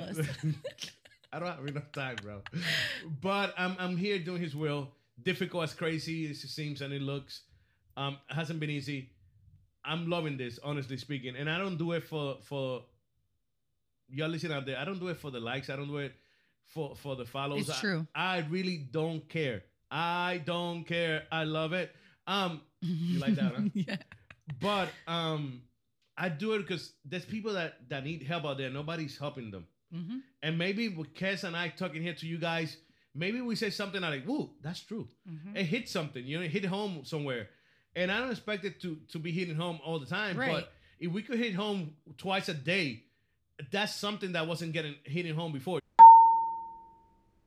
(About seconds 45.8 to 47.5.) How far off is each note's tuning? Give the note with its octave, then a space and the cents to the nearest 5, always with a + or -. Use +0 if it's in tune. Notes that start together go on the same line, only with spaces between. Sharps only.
A#5 -45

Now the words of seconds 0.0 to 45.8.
Tell us. I don't have enough time, bro. But I'm I'm here doing His will. Difficult as crazy as it seems and it looks. Um, hasn't been easy. I'm loving this, honestly speaking, and I don't do it for for y'all listening out there. I don't do it for the likes. I don't do it for for the follows. It's I- true. I, really don't care. I don't care. I love it. Um, you like that, huh? yeah. But um, I do it because there's people that that need help out there. Nobody's helping them. Mm-hmm. And maybe with Kez and I talking here to you guys, maybe we say something like, "Whoa, that's true." Mm-hmm. It hit something, you know, it hit home somewhere. And I don't expect it to to be hitting home all the time, Right. but if we could hit home twice a day, that's something that wasn't getting hitting home before.